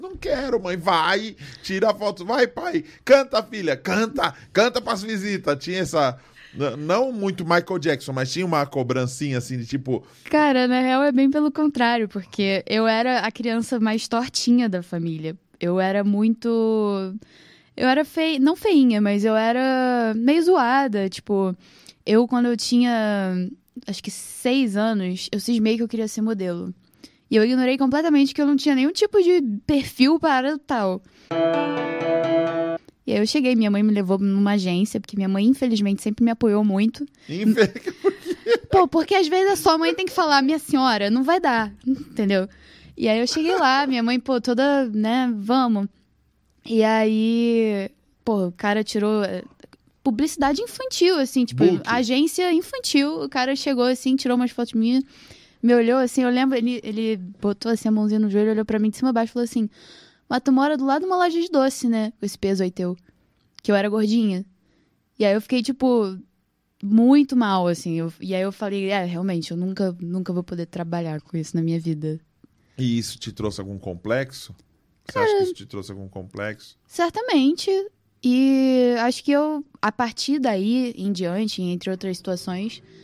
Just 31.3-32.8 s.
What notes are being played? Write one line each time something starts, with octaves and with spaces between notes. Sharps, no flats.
E3
D4
B3
E3
E3
E3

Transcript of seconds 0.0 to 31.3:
Não quero, mãe, vai, tira a foto, vai, pai, canta, filha, canta, canta pras visitas. Tinha essa, não muito Michael Jackson, mas tinha uma cobrancinha assim de tipo, Cara, na real é bem pelo contrário, porque eu era a criança mais tortinha da família. Eu era muito. Eu era feia. Não feinha, mas eu era meio zoada. Tipo, eu, quando eu tinha. Acho que seis anos, eu cismei que eu queria ser modelo. E eu ignorei completamente que eu não tinha nenhum tipo de perfil para tal.